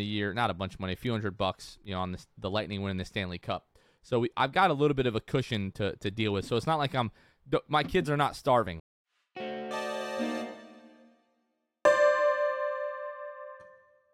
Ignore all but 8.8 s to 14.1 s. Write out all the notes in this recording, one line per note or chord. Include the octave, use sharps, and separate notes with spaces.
A3 F#4 C5
D5 D#5 A5
A#3 D#4
C5 D5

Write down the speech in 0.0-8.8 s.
the year. Not a bunch of money, a few hundred bucks. You know, on the, the Lightning winning the Stanley Cup. So we, I've got a little bit of a cushion to, to deal with. So it's not like I'm my kids are not starving.